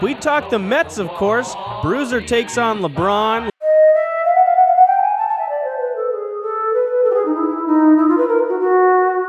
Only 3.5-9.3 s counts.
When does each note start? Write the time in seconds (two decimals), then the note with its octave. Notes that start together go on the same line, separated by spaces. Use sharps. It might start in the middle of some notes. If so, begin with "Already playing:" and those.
3.62 D#5
3.94 E5
4.25 F5
4.35 F#5
4.45 F5
4.56 F#5
4.67 F5
4.76 F#5
4.87 G5
4.98 A5
5.02 G#5
5.18 A5
5.28 A5
5.39 E5
5.49 D5
5.64 C5
5.80 B4
5.96 A4
6.11 G#4
6.42 A4
6.73 B4
7.04 A4
7.11 G4
7.14 G#4
7.25 D#4
7.35 E4
7.66 D#4
7.97 E4
8.08 F4
8.18 B4
8.28 A#4
8.49 F#4
8.60 F#4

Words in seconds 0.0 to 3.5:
We talk the Mets, of course. Bruiser takes on LeBron.